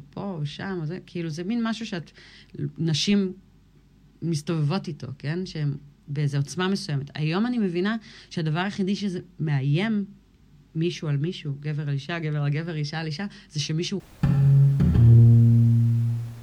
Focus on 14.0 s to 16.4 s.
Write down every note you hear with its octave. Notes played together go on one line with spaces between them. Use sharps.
C#3
D#2
A#2 A#3